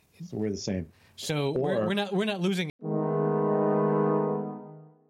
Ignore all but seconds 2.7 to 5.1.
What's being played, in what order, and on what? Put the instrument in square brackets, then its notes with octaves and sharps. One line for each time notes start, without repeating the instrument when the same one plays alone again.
[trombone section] D#3 G#3 A3 B3 D#4